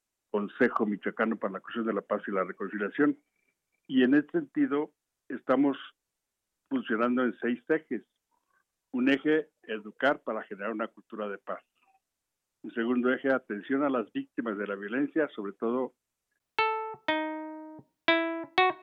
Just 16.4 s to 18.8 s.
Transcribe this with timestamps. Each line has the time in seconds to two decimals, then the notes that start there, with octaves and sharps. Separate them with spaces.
16.59 A4
17.08 D#4
18.08 E4
18.58 F#4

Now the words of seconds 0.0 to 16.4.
Consejo Michoacano para la Cuestión de la Paz y la Reconciliación. Y en ese sentido, estamos funcionando en seis ejes. Un eje, educar para generar una cultura de paz. Un segundo eje, atención a las víctimas de la violencia, sobre todo